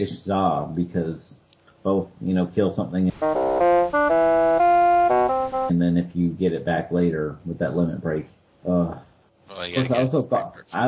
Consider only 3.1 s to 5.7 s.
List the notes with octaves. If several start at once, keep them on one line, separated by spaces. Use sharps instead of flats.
D#3
C2
F3
D4
E3
F4
B2
C4
C4